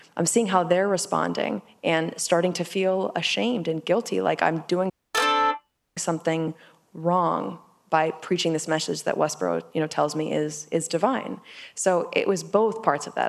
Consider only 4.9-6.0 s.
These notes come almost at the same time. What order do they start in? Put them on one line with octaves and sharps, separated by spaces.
A4 A#3 C4 D4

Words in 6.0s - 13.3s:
something wrong by preaching this message that Westboro, you know, tells me is is divine. So it was both parts of that.